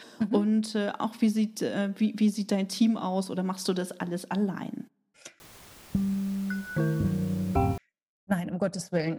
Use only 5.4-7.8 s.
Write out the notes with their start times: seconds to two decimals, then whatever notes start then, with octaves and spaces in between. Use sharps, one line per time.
5.95 G3
6.50 F#6
6.76 D#3 E4 A#4
7.00 G2 F#3
7.55 D1 F#2 C4 G4 F5 G5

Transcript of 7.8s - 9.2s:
Nein, um Gottes Willen.